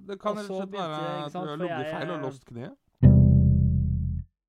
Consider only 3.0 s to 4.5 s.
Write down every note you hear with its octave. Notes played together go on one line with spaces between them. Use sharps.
E1 E2 C3 G3